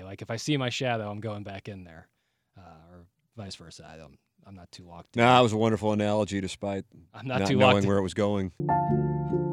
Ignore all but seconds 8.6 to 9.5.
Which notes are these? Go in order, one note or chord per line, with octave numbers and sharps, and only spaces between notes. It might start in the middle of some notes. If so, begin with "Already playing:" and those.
Already playing: D3 F3
F5 A5
D2 D3 F3
D3 F3